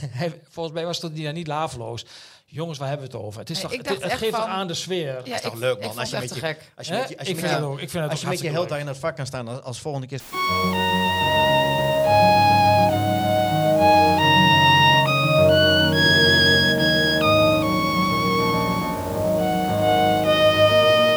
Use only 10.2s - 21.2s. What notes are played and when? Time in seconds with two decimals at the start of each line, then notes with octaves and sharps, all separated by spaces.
10.34 F#4 C#6
10.48 F#2
10.63 F#3
10.77 F#4 A#5
10.92 F#3
11.07 F#2
11.21 C#2
11.35 G#3
11.49 C#3
11.63 C#2
11.78 C#2
11.92 C#2
12.06 G#2 G#5
12.21 F#3
12.35 G#2
12.49 G#2
12.64 G#2
12.78 F#3
12.92 G#2 F#5
13.07 G#3
13.21 G#2
13.36 G#3
13.51 D#3
13.64 G#3
13.79 F#2 G#5
13.93 F#2
14.07 F#3
14.22 C#3 A#5
14.37 F#3
14.51 F#2
14.65 C#4
14.79 G#3
14.93 C#4
15.08 C#4 D#6
15.23 D#3
15.37 F#2
15.51 C#4 F#6
15.66 C#3
15.80 A#3
15.94 A#3 G#6
16.08 F#2
16.23 F#2
16.38 D#2
16.52 G#3
16.66 G#3
16.80 D#2 G#6
16.94 G#3
17.10 G#3
17.24 G#2 D#6
17.38 A#1
17.52 C#4
17.67 F#3 C#6
17.81 C#4
17.96 F#3
18.10 A#2
18.24 F#3
18.38 A#1
18.52 A#1
18.67 F#3
18.81 A#1
18.96 F#2
19.11 G#1
19.24 F#3
19.39 F#3 F#5
19.54 F#3
19.68 G#1
19.82 G#3 F#5
19.96 G#2
20.11 G#3
20.25 F#4 D#5
20.39 G#2
20.54 G#2
20.68 A#3
20.82 A#2
20.97 A#3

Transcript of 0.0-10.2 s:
Hij, volgens mij was het daar niet laveloos. Jongens, waar hebben we het over? Het, is toch, het, geeft toch van- aan de sfeer. Ja, toch ik, leuk, man, als je het echt met je- gek. Als je met je, als je ik, met je- als je met je held daar in het vak kan staan, als, als volgende keer